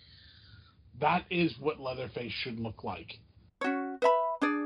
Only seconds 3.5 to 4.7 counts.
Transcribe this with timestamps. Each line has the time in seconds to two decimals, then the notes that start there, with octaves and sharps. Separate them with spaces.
3.61 C#4 F#4 C#5
4.02 B4 E5 B5
4.41 D4 G#4 D5